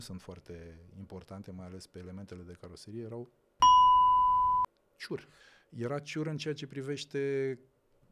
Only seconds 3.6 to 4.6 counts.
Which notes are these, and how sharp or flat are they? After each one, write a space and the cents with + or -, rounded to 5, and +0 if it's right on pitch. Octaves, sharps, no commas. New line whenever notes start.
B5 +20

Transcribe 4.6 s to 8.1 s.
ciur. Era ciur în ceea ce privește